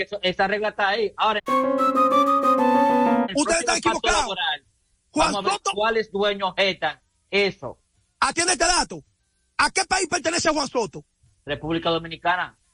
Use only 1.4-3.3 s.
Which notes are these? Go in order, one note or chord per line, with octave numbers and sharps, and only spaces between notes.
C4 C#6
C#4
C#4 E6
C4 D#6
C#4 D6
D#6
C4 D#6
B3 A5
C#4
B3
A#3